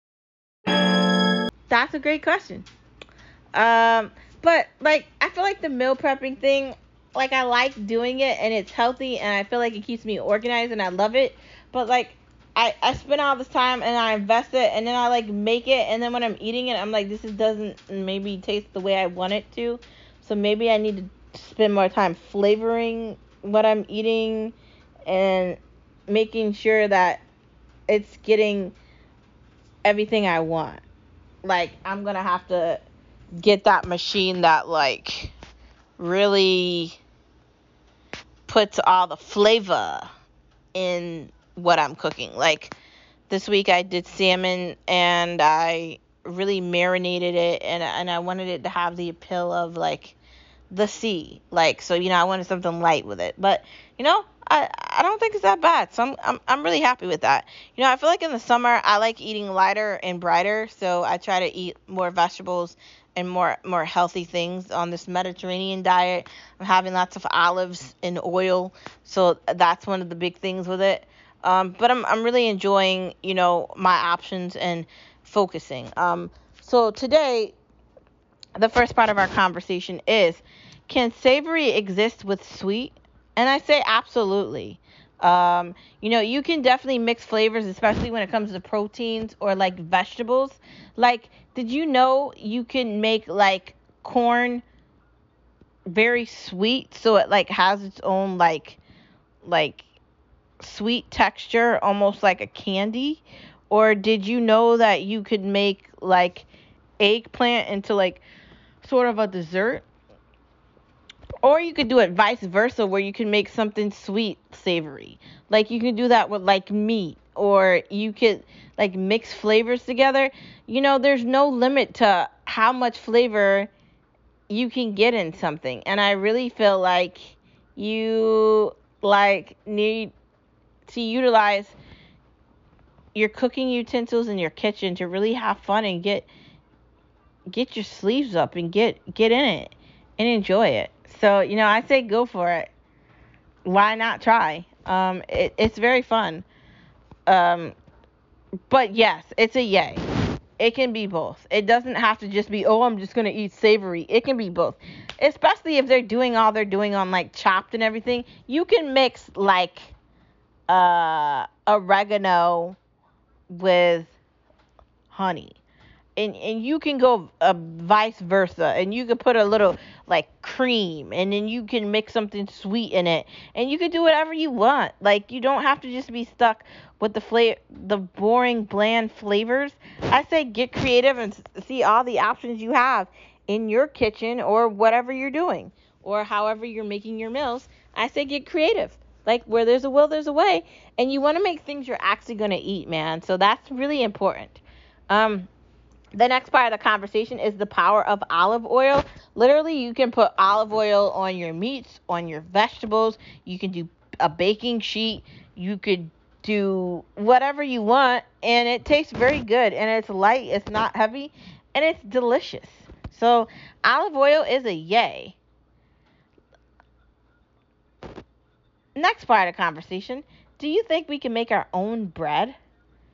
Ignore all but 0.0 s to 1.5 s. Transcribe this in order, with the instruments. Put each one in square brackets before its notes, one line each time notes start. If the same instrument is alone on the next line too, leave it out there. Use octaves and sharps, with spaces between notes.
[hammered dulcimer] A#2 C5 [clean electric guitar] F#3 D4 G5 [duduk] A4 [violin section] G#6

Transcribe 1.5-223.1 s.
That's a great question. Um, but like, I feel like the meal prepping thing, like, I like doing it and it's healthy and I feel like it keeps me organized and I love it. But like, I, I spend all this time and I invest it and then I like make it and then when I'm eating it I'm like this is, doesn't maybe taste the way I want it to. So maybe I need to spend more time flavoring what I'm eating and making sure that it's getting everything I want. Like I'm going to have to get that machine that like really puts all the flavor in what I'm cooking. Like this week I did salmon and I really marinated it and and I wanted it to have the appeal of like the sea. Like so you know I wanted something light with it. But you know I I don't think it's that bad. So I'm I'm I'm really happy with that. You know I feel like in the summer I like eating lighter and brighter, so I try to eat more vegetables and more more healthy things on this Mediterranean diet. I'm having lots of olives and oil, so that's one of the big things with it. Um, but I'm I'm really enjoying you know my options and focusing. Um, so today, the first part of our conversation is, can savory exist with sweet? And I say absolutely. Um, you know, you can definitely mix flavors, especially when it comes to proteins or like vegetables. Like, did you know you can make like corn very sweet so it like has its own like like sweet texture, almost like a candy? Or did you know that you could make like eggplant into like sort of a dessert? Or you could do it vice versa, where you can make something sweet savory. Like you can do that with like meat, or you could like mix flavors together. You know, there's no limit to how much flavor you can get in something. And I really feel like you like need to utilize your cooking utensils in your kitchen to really have fun and get get your sleeves up and get get in it and enjoy it. So, you know, I say go for it. Why not try? Um, it, it's very fun. Um, but yes, it's a yay. It can be both. It doesn't have to just be, oh, I'm just going to eat savory. It can be both. Especially if they're doing all they're doing on like chopped and everything. You can mix like uh, oregano with honey. And, and you can go uh, vice versa. And you can put a little like cream. And then you can mix something sweet in it. And you can do whatever you want. Like you don't have to just be stuck with the flavor the boring bland flavors. I say get creative and see all the options you have in your kitchen or whatever you're doing or however you're making your meals. I say get creative like where there's a will, there's a way, and you want to make things you're actually going to eat, man. So that's really important. Um, the next part of the conversation is the power of olive oil. Literally, you can put olive oil on your meats, on your vegetables. You can do a baking sheet. You could do whatever you want, and it tastes very good. And it's light, it's not heavy, and it's delicious. So, olive oil is a yay. Next part of conversation Do you think we can make our own bread?